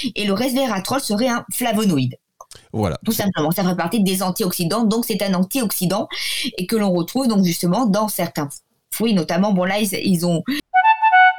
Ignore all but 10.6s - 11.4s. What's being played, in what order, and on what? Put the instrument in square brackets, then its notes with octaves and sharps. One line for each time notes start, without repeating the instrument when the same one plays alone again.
[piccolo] F#5
A5
A5
F#5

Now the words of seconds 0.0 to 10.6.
et le resveratrol serait un flavonoïde. Voilà. Tout simplement, ça fait partie des antioxydants, donc c'est un antioxydant, et que l'on retrouve donc justement dans certains fruits, notamment, bon là, ils, ont